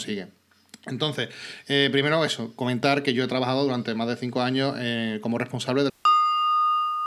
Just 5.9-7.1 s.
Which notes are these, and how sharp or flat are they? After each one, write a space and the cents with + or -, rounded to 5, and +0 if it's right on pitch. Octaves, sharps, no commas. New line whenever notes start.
D#6 -20